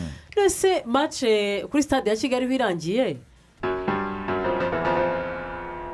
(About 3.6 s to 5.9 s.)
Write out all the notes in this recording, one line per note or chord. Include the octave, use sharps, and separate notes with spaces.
F#2 F#3
G2 G3
F#2 F#3
F2 F3
F2 F3
E2 E3
F2 F3
F2 F3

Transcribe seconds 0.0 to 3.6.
Mbese mace kuri stade ya kigali irangiye